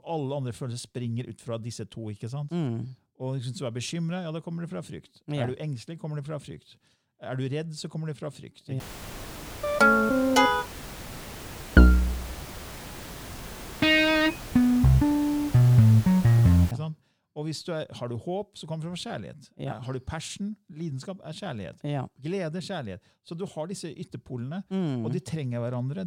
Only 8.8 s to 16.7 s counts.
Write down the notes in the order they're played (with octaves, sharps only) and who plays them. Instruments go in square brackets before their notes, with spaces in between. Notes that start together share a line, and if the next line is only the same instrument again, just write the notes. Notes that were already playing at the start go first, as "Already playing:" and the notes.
[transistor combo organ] D5
[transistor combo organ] A3 [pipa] C#4
[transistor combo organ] C4
[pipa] G#4 B4
[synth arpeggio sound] B1 F6
[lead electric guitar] D#4
[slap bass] B3
C2
D4
B2
A2
F#3
A#2
F2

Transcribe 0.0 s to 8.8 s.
alle andre følelser springer ut fra disse to. ikke sant? Mm. Og hvis du er bekymra, ja, da kommer det fra frykt. Ja. Er du engstelig, kommer det fra frykt. Er du redd, så kommer det fra frykt. ikke